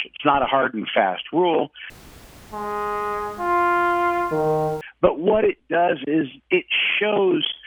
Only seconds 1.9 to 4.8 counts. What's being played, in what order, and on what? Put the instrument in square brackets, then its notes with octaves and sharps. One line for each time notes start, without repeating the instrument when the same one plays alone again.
[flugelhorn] G#3
F4
[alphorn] D#3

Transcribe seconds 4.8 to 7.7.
but what it does is it shows